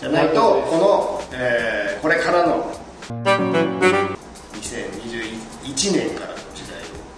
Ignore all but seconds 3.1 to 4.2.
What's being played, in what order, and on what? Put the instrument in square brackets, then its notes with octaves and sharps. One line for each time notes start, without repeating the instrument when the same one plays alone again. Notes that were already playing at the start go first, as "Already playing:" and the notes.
Already playing: [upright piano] A#2
[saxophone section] G3
[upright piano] F#3 C#4
[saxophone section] E3
[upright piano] G2 [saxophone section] F#3
[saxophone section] G3